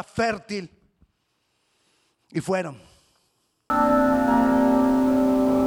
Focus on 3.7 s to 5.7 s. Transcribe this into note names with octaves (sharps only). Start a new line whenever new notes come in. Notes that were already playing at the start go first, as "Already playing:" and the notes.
Already playing: A#3 C4 D4
C3 F3
C3 G3 A#3
A2 G3
A2 G3
A2 E3 G3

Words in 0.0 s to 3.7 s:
fértil. Y fueron